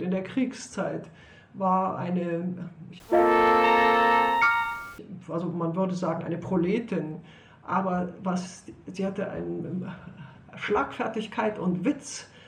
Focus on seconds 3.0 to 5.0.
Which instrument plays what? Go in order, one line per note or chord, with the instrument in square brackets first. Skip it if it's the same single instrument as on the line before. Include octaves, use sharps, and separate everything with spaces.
[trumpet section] A#3 C4 A4 [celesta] F4 D#5 F5
[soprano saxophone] A#5
[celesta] D6 F6 C#7